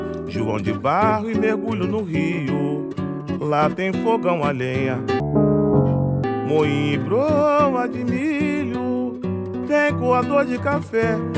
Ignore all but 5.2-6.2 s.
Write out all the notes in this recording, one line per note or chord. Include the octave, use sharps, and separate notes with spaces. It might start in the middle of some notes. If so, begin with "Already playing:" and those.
Already playing: D2
D3 G#3
F#1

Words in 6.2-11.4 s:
moinho e broa de milho. Tem coador de café,